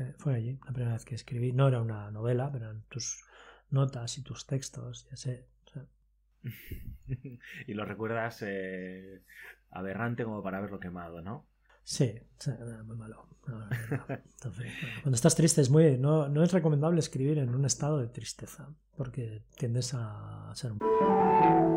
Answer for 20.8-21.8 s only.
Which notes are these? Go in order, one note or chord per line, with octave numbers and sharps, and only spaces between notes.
A3 B5
G3
G5
F#3 A5
E3 F#5
E5